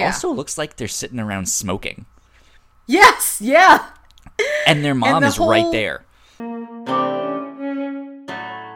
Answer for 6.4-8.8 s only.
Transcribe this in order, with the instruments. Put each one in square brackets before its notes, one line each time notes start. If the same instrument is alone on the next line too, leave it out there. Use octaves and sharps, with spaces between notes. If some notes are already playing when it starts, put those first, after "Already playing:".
Already playing: [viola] A#3
[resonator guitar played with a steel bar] C3 E3 A3 D4 G4 [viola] C4
[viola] C#4
C#4
[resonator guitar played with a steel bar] A2 F#3 A3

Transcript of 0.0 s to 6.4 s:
Yeah. also looks like they're sitting around smoking Yes, yeah, and their mom the is right there.